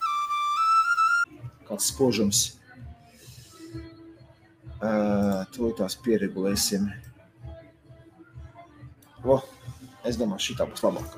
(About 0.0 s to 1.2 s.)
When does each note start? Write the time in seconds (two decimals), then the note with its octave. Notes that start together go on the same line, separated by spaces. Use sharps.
0.01 E6
0.06 D6
0.29 D6
0.57 E6
0.84 F6
0.96 E6
1.08 F6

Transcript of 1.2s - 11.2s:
kāds spožums. Uh, to tās pieregulēsim. Oh, es domāju, šī tā būs labāk.